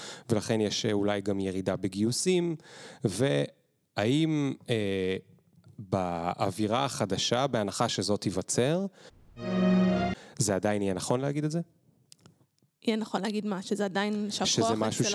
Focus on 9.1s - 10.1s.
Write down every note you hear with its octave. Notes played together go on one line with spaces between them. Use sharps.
A#2 F#3 D#5
E2 F5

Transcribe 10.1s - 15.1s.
זה עדיין יהיה נכון להגיד את זה? יהיה נכון להגיד מה, שזה עדיין, שהכוח שזה משהו אצל ש...